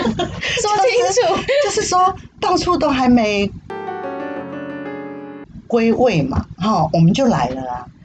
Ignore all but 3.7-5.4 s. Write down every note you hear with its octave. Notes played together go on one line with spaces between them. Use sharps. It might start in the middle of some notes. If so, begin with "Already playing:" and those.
Already playing: G#2 F3 A#3 G4 A4
F#4
C#4
D4
F#2 C#3 F#3 A3 C#4
D4
D4
G#4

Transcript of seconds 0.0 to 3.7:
说清楚。就是说到处都还没